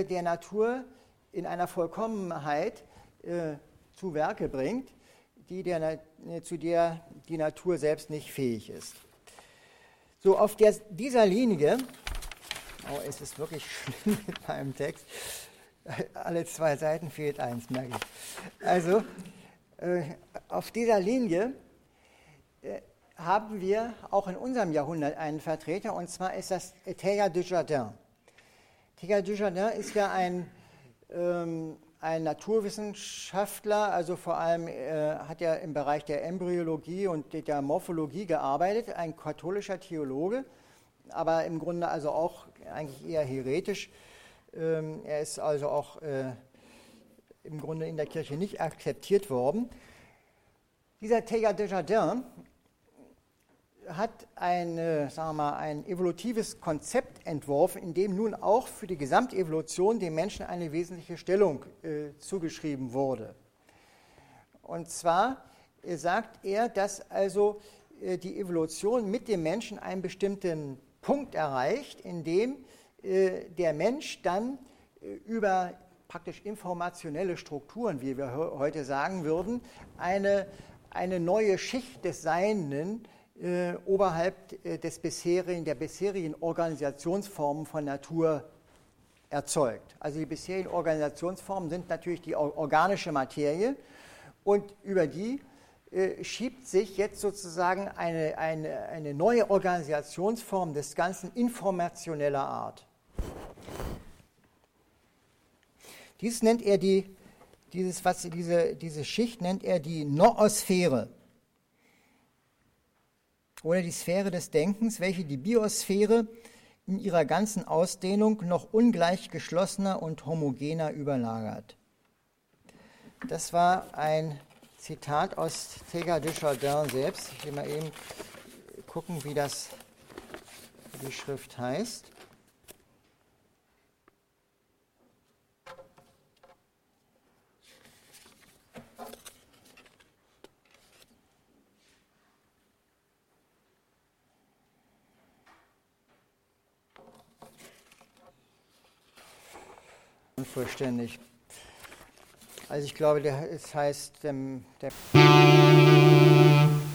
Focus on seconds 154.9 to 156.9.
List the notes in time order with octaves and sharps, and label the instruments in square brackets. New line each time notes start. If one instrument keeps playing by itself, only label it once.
[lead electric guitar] D3 [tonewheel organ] D#4 F4 F#4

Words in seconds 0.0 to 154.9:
der Natur in einer Vollkommenheit äh, zu Werke bringt, die der, zu der die Natur selbst nicht fähig ist. So, auf der, dieser Linie, oh, es ist wirklich schlimm mit meinem Text, alle zwei Seiten fehlt eins, merke ich. Also, äh, auf dieser Linie äh, haben wir auch in unserem Jahrhundert einen Vertreter, und zwar ist das Teilhard de Jardin. Teilhard de Jardin ist ja ein ein Naturwissenschaftler, also vor allem äh, hat er im Bereich der Embryologie und der Morphologie gearbeitet, ein katholischer Theologe, aber im Grunde also auch eigentlich eher heretisch. Ähm, er ist also auch äh, im Grunde in der Kirche nicht akzeptiert worden. Dieser Teilhard de Jardin hat eine, sagen wir mal, ein evolutives Konzept entworfen, in dem nun auch für die Gesamtevolution dem Menschen eine wesentliche Stellung äh, zugeschrieben wurde. Und zwar äh, sagt er, dass also äh, die Evolution mit dem Menschen einen bestimmten Punkt erreicht, in dem äh, der Mensch dann äh, über praktisch informationelle Strukturen, wie wir heute sagen würden, eine, eine neue Schicht des Seienden äh, oberhalb äh, des bisherigen, der bisherigen Organisationsformen von Natur erzeugt. Also die bisherigen Organisationsformen sind natürlich die organische Materie und über die äh, schiebt sich jetzt sozusagen eine, eine, eine neue Organisationsform des Ganzen informationeller Art. Dies nennt er die, dieses, was, diese, diese Schicht nennt er die Noosphäre oder die Sphäre des Denkens, welche die Biosphäre in ihrer ganzen Ausdehnung noch ungleich geschlossener und homogener überlagert. Das war ein Zitat aus Teilhard de Chardin selbst. Ich will mal eben gucken, wie das die Schrift heißt. Unvollständig. Also ich glaube, es heißt der,